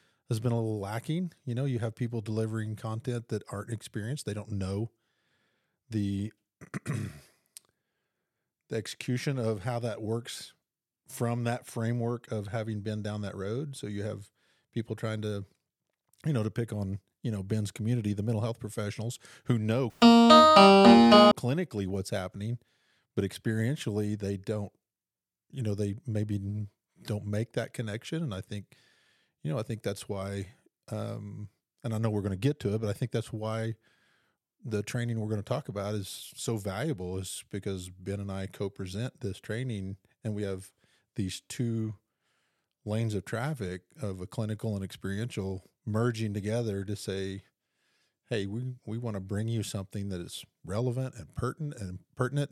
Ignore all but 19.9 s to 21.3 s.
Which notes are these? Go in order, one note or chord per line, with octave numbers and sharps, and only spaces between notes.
A#3
D#4
G3
A#2
G#3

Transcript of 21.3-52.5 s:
clinically what's happening, but experientially they don't. You know, they maybe don't make that connection, and I think, you know, I think that's why. Um, and I know we're going to get to it, but I think that's why the training we're going to talk about is so valuable is because Ben and I co-present this training and we have these two lanes of traffic of a clinical and experiential merging together to say hey we, we want to bring you something that is relevant and pertinent and pertinent